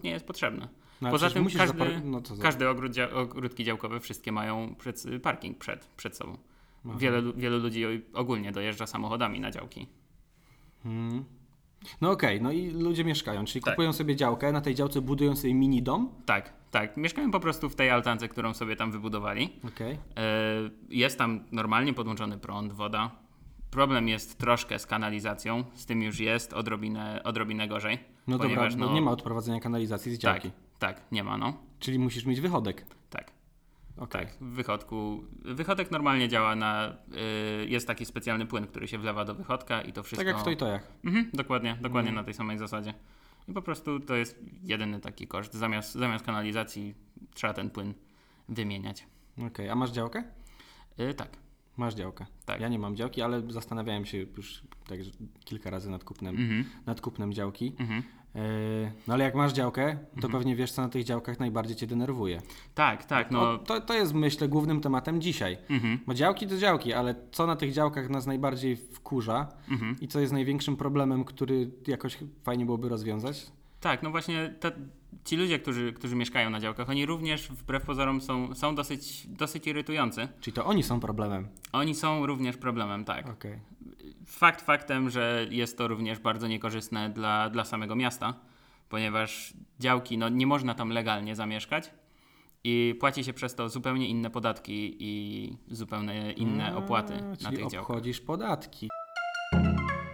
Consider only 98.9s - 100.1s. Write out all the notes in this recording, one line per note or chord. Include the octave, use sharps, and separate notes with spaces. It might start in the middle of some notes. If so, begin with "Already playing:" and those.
Already playing: E5 E6
F5 F6
F5 F6
E2 C#3 F3 G#3 F5 F6
E5 E6
C6
C#5 C#6